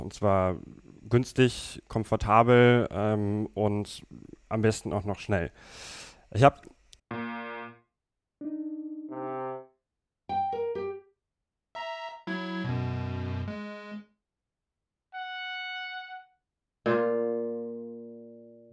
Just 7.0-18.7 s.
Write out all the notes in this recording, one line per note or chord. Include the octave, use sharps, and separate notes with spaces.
A#2
D4 D#4
C3
G5
A#4
G4
E5 A#5
F#3 E4 G#6
F#2 B2
G#3
F#5
A#2 F4